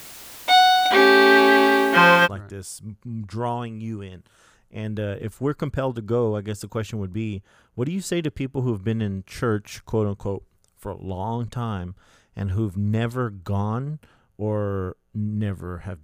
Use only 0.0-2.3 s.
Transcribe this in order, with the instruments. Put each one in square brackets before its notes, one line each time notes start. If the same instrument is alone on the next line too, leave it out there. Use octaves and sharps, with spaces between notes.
[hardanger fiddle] F#5
[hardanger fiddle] A3 C#4 [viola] G4
[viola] F3 C5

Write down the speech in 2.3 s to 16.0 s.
like Right. this m- drawing you in. And uh, if we're compelled to go, I guess the question would be, what do you say to people who have been in church, quote unquote, for a long time and who've never gone or never have